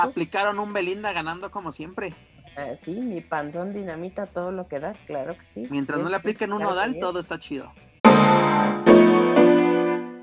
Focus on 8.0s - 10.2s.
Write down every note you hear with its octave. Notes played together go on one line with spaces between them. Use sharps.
C#2 D3 A#3 C5 A5 D#6
F3 A3 B3 D#4 C#5
F3 B3 D4